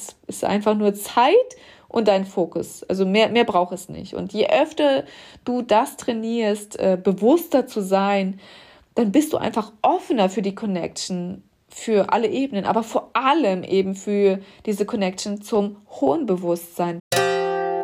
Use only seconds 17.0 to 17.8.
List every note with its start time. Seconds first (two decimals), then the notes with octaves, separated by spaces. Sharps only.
17.12 F3 G4